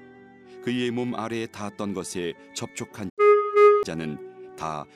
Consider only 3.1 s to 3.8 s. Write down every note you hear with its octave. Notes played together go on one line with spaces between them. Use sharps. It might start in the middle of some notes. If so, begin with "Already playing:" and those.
G#4
G#4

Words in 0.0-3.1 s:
그의 몸 아래에 닿았던 것에 접촉한